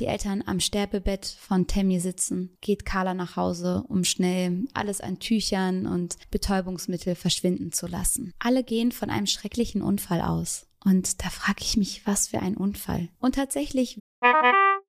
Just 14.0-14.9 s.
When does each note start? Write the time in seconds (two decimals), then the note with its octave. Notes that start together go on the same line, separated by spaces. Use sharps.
14.23 B3
14.33 D#4
14.42 B3
14.52 G4